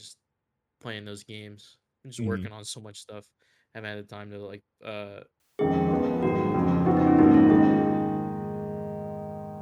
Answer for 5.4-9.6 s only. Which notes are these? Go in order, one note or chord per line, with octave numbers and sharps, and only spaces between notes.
F2 D#3 G#3 C#4 G#4
F3 B3 F4
G#2 D#3 F#3 F#4
F2 C#3 F3
F2 F3 B3 D#4 F#4
D#4
C#4
G#2 F3 A#3 C#4 D#4
F4
D#3 G#3 G#4